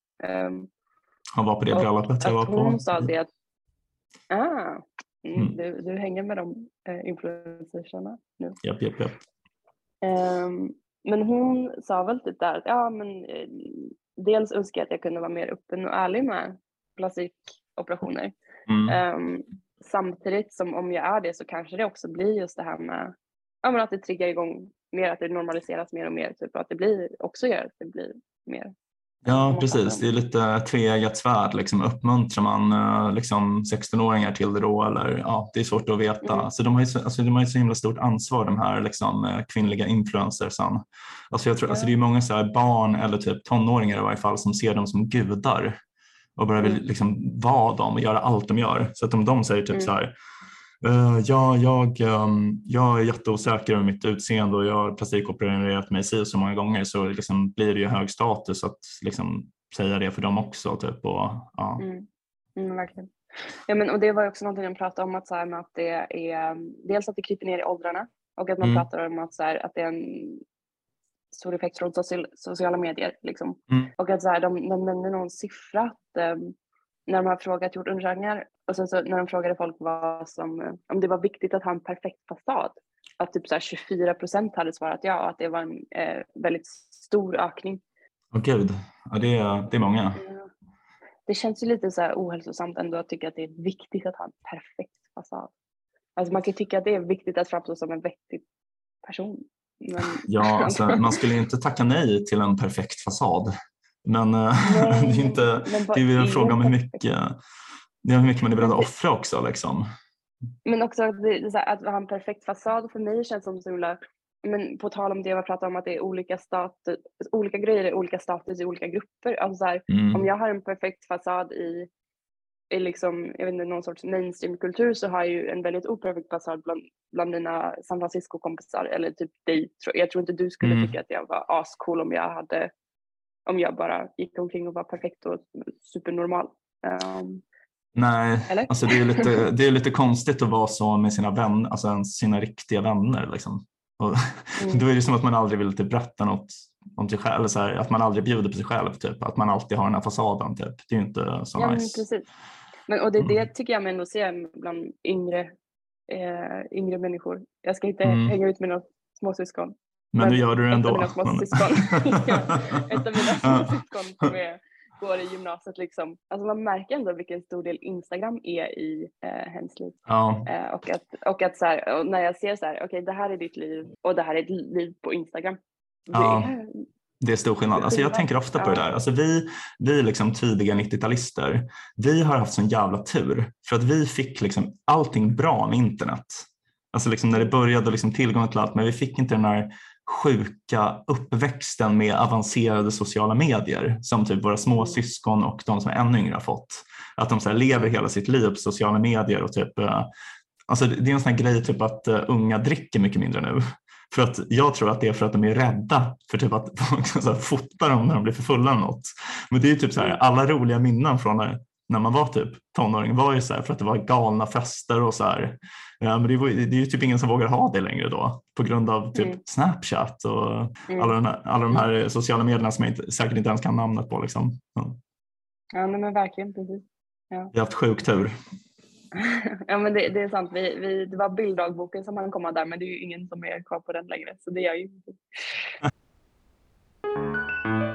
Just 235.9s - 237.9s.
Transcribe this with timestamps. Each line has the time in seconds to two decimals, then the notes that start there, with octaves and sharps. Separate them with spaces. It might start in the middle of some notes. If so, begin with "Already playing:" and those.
237.04 G#4
237.15 D2
237.34 F#6
237.49 E7
237.65 A2
237.81 D5